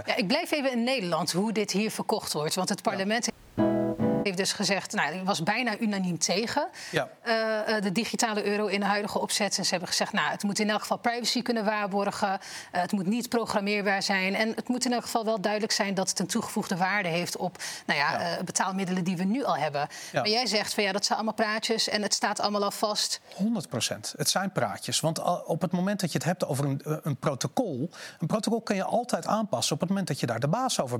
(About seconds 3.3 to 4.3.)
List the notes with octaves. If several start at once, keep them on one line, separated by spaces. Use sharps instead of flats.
B2 G#3 B3 E4
D2 C#3 E3 G3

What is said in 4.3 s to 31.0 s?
heeft dus gezegd, nou, die was bijna unaniem tegen ja. uh, de digitale euro in de huidige opzet. En ze hebben gezegd, nou, het moet in elk geval privacy kunnen waarborgen. Uh, het moet niet programmeerbaar zijn. En het moet in elk geval wel duidelijk zijn dat het een toegevoegde waarde heeft op nou ja, ja. Uh, betaalmiddelen die we nu al hebben. Ja. Maar jij zegt van ja, dat zijn allemaal praatjes en het staat allemaal al vast. 100 procent. Het zijn praatjes. Want op het moment dat je het hebt over een, een, protocol, een protocol kan je altijd aanpassen op het moment dat je daar de baas over